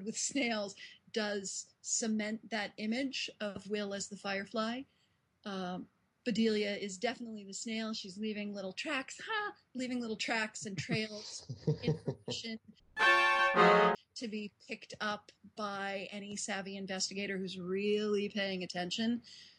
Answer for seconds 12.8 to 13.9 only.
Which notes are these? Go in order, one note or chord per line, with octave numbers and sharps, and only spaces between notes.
F4 C#5 G5 A5
F3 F#3 A3 F#4 G#4 D#5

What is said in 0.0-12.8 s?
with snails does cement that image of Will as the firefly. Um, Bedelia is definitely the snail. She's leaving little tracks, ha, leaving little tracks and trails, information